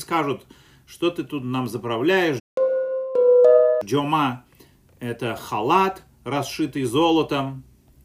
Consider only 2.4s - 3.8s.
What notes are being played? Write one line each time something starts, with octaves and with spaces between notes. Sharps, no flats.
C5
B4
D#5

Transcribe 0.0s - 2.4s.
скажут– что ты тут нам заправляешь?